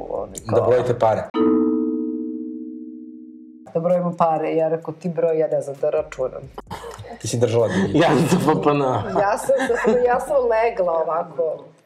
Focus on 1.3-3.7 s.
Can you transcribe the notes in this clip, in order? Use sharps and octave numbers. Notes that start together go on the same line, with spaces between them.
A#3 B3 D#4 E4 A4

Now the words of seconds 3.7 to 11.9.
da brojimo pare, ja rekao ti broj, ja ne znam da računam. Ti si držala divlje. Ja sam za FPN. Ja sam, da, ja sam legla ovako,